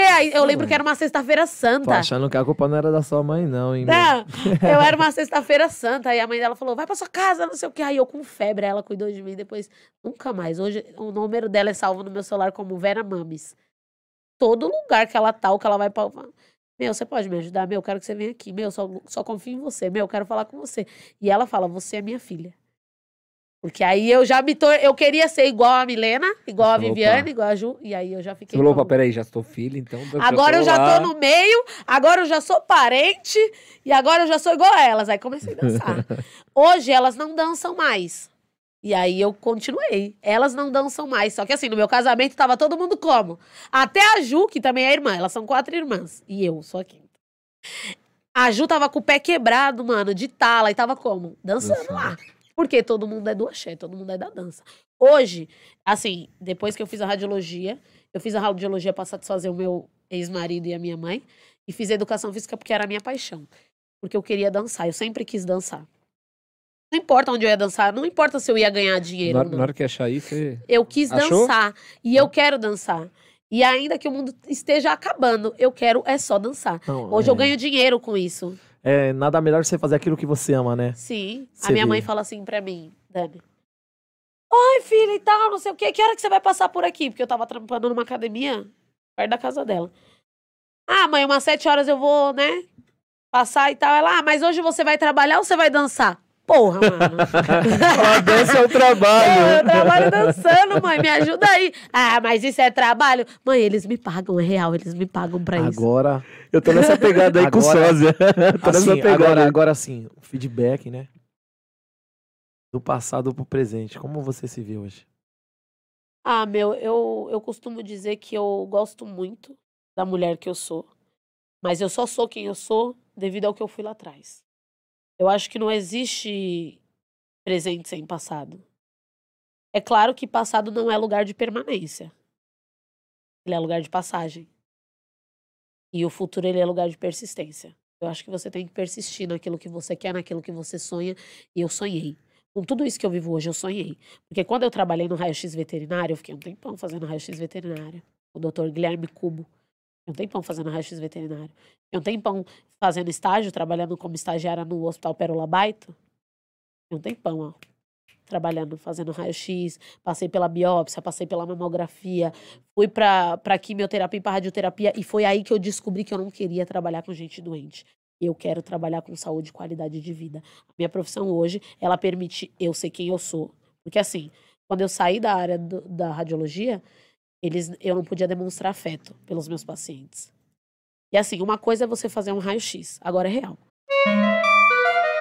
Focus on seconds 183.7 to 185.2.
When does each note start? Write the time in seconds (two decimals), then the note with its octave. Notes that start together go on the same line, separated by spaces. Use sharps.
183.90 C#5
184.06 G#3
184.23 E5
184.43 D6
184.70 B4
184.85 F5
185.03 D#5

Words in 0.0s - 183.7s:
Aí eu lembro que era uma sexta-feira santa. Tô achando que a culpa não era da sua mãe, não, hein? Não, eu era uma sexta-feira santa. Aí a mãe dela falou: vai pra sua casa, não sei o quê. Aí eu com febre, ela cuidou de mim. Depois, nunca mais. Hoje, o número dela é salvo no meu celular como Vera Mames todo lugar que ela tá, ou que ela vai pra. Meu, você pode me ajudar? Meu, eu quero que você venha aqui. Meu, só, só confio em você. Meu, eu quero falar com você. E ela fala: Você é minha filha. Porque aí eu já me tor... eu queria ser igual a Milena, igual a Viviane, Opa. igual a Ju, e aí eu já fiquei. Você falou, opa, peraí, já sou filha, então. Agora eu já lá. tô no meio, agora eu já sou parente, e agora eu já sou igual a elas. Aí comecei a dançar. Hoje elas não dançam mais. E aí eu continuei. Elas não dançam mais. Só que assim, no meu casamento tava todo mundo como? Até a Ju, que também é irmã. Elas são quatro irmãs. E eu sou a quinta. A Ju tava com o pé quebrado, mano, de tala. E tava como? Dançando lá. Porque todo mundo é do axé, todo mundo é da dança. Hoje, assim, depois que eu fiz a radiologia, eu fiz a radiologia para satisfazer o meu ex-marido e a minha mãe, e fiz a educação física porque era a minha paixão. Porque eu queria dançar, eu sempre quis dançar. Não importa onde eu ia dançar, não importa se eu ia ganhar dinheiro. Na, na hora que achar isso, você. Eu quis Achou? dançar. E eu quero dançar. E ainda que o mundo esteja acabando, eu quero é só dançar. Não, Hoje é... eu ganho dinheiro com isso é nada melhor você fazer aquilo que você ama, né? Sim. Você a minha vê. mãe fala assim pra mim, Dani. Oi, filha e tal, não sei o quê. Que hora que você vai passar por aqui? Porque eu tava trampando numa academia perto da casa dela. Ah, mãe, umas sete horas eu vou, né? Passar e tal. Ela, ah, mas hoje você vai trabalhar ou você vai dançar? Porra, mano. A dança é o trabalho. eu trabalho dançando, mãe. Me ajuda aí. Ah, mas isso é trabalho. Mãe, eles me pagam, é real. Eles me pagam pra isso. Agora. Eu tô nessa pegada aí agora, com sósia. tô assim, nessa pegada. Agora, agora sim, o feedback, né? Do passado pro presente. Como você se vê hoje? Ah, meu, eu, eu costumo dizer que eu gosto muito da mulher que eu sou. Mas eu só sou quem eu sou devido ao que eu fui lá atrás. Eu acho que não existe presente sem passado. É claro que passado não é lugar de permanência. Ele é lugar de passagem. E o futuro ele é lugar de persistência. Eu acho que você tem que persistir naquilo que você quer, naquilo que você sonha. E eu sonhei. Com tudo isso que eu vivo hoje, eu sonhei. Porque quando eu trabalhei no raio-x veterinário, eu fiquei um tempão fazendo raio-x veterinário. O doutor Guilherme Cubo um tempão fazendo raio-x veterinário. um tempão fazendo estágio, trabalhando como estagiária no Hospital Pérola Baito. um tempão, ó. Trabalhando, fazendo raio-x, passei pela biópsia, passei pela mamografia, fui pra, pra quimioterapia e pra radioterapia, e foi aí que eu descobri que eu não queria trabalhar com gente doente. Eu quero trabalhar com saúde e qualidade de vida. A minha profissão hoje, ela permite eu ser quem eu sou. Porque assim, quando eu saí da área do, da radiologia, eles, eu não podia demonstrar afeto pelos meus pacientes. E assim, uma coisa é você fazer um raio-x, agora é real.